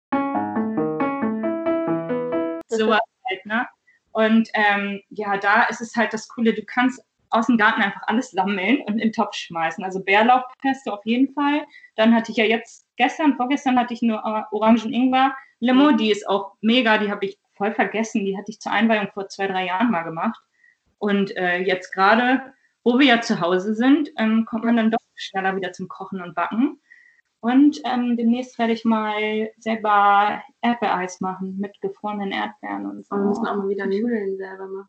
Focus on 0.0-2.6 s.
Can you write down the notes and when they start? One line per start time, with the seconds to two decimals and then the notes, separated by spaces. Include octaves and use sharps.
0.12 C#4
0.34 G#2
0.56 A3
0.77 D#3
1.00 C#4
1.22 A3
1.43 E4
1.66 E4
1.87 E3
2.09 B3
2.32 E4